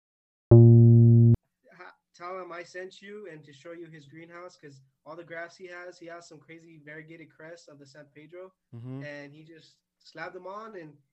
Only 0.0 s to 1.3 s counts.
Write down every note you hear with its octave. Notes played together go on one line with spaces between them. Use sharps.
A#2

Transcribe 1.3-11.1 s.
ha- tell him I sent you and to show you his greenhouse because all the grafts he has, he has some crazy variegated crests of the San Pedro, hmm and he just slabbed them on, and